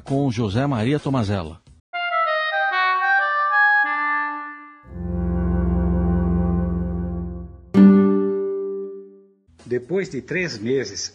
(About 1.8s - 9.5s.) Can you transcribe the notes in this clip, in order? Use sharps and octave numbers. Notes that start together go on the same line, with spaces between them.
F5
E5
D#5
G5
F#4
G5
D5
G#5
D4
C2 F2
G3 D4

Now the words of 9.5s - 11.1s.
Depois de três meses